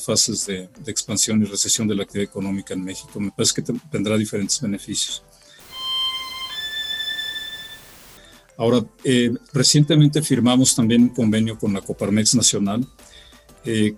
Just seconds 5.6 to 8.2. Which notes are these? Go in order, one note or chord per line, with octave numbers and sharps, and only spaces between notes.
C6
A6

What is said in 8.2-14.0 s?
Ahora, eh, recientemente firmamos también un convenio con la Coparmex Nacional eh,